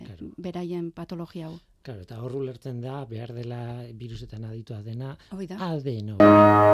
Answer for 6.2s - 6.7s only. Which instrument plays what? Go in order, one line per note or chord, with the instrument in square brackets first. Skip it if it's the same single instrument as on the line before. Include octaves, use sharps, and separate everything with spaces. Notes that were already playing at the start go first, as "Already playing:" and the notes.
Already playing: [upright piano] G#2 D#5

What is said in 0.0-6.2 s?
beraien patologia hau. Claro, eta horru lertzen da, behar dela virusetan aditua dena, adeno